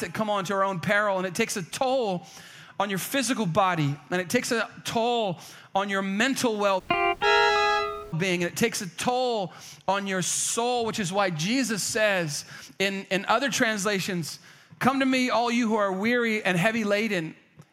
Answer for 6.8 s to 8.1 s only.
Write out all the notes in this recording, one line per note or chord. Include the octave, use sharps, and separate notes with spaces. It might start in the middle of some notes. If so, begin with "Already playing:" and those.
F4 G4
G#4 A#4 E5 G#5
D#6